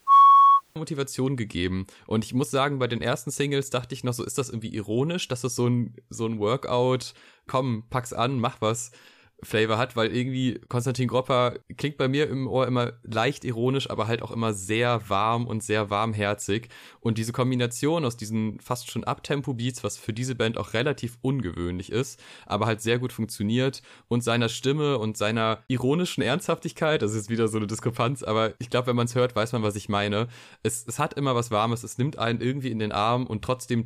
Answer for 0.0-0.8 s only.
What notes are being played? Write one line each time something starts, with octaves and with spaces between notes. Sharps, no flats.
C#6